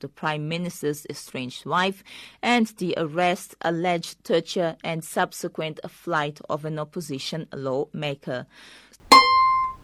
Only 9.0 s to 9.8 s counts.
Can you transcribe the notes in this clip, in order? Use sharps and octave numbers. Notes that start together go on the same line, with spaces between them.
C6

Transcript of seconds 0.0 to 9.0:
the Prime Minister's estranged wife and the arrest, alleged torture, and subsequent flight of an opposition lawmaker.